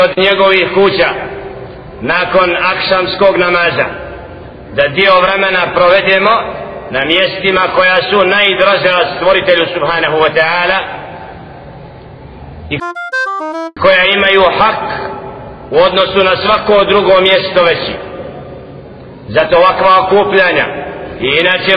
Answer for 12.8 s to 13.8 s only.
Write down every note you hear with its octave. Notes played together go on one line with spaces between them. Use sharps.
F4
F5
C5
G4
D#4
E4